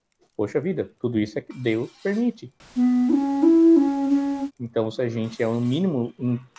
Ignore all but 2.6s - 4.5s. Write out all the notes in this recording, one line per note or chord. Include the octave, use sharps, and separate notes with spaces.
B3
E4
C#4
E4
C#4
C#4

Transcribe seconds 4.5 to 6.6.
Então, se a gente é um mínimo, um,